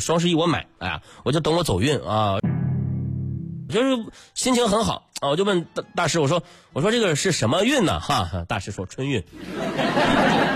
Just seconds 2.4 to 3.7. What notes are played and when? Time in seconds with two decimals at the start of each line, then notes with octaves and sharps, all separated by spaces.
2.44 F#2 C3 E3 G3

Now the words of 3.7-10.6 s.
就是心情很好啊！我就问大大师，我说我说这个是什么运呢？哈，大师说春运。